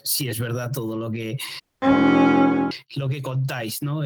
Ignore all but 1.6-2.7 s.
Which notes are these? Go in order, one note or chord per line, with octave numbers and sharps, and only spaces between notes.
F1 C#4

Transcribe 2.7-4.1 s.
lo que contáis, ¿no?